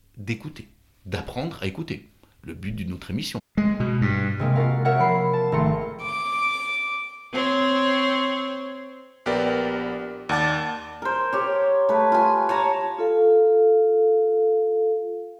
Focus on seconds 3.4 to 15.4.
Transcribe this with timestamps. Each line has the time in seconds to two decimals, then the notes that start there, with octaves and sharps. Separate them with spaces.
3.57 G#3
3.80 B2
4.02 G2
4.40 C3 G#3 A#3
4.55 F4 F#4 A#4 F5
4.85 A#4 C#5 E5 F#5
4.99 F3 B5 C7
5.33 A5
5.52 G#1 A3 A#5 C6 C#7
6.02 D6
7.33 C4 C5 C#5
9.26 A#1 B3 G4 A#4 D5
10.29 D#2 D5 F#5 A5 D6 A6
11.02 A#4 C5
11.33 G4 C#5
11.89 A3 B4
12.12 F4 G#5
12.49 C#5 A5 A#5
12.98 F4 A4 F5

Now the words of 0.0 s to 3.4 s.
d'écouter, d'apprendre à écouter. Le but d'une autre émission,